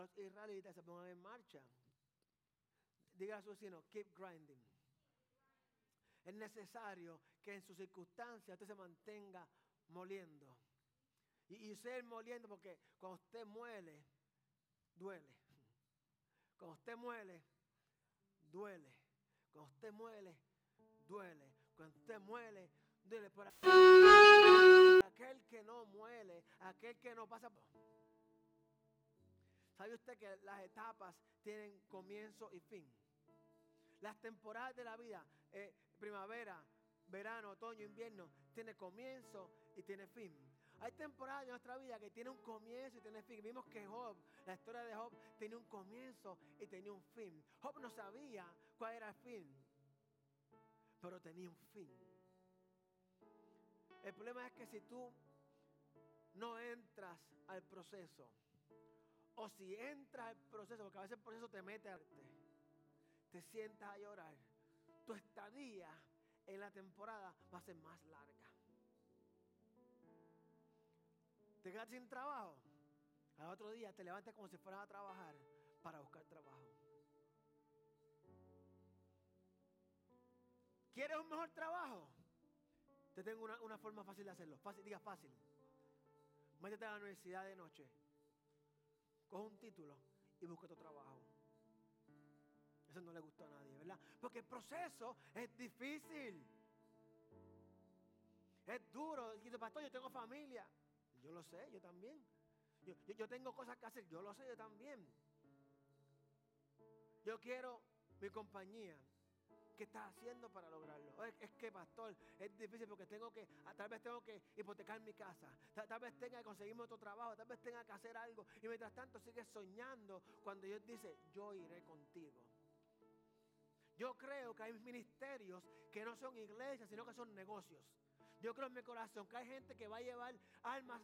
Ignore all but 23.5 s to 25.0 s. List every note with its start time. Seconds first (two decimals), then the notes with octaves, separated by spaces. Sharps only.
23.65 F#4
24.04 G#4
24.44 F#4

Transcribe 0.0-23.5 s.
los israelitas que se pongan en marcha. Diga a su vecino, keep grinding. Es necesario que en sus circunstancias usted se mantenga moliendo. Y, y ser moliendo porque cuando usted muele, duele. Cuando usted muele, duele. Cuando usted muele, duele. Cuando usted muele, duele. Pero